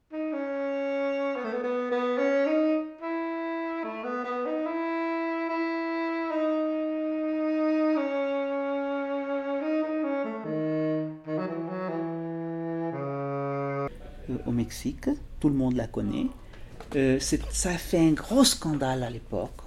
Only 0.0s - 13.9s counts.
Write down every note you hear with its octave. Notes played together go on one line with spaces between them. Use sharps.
D#4
C#4
B3
A3
B3
B3
B3
C#4
D#4
E4
A3
B3
B3
D#4
E4
E4
D#4
C#4
D#4
D#4
C#4
A3
D#3
D#3
F#3
E3
F#3
E3
C#3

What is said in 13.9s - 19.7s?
au Mexique, tout le monde la connaît. Euh, ça a fait un gros scandale à l'époque,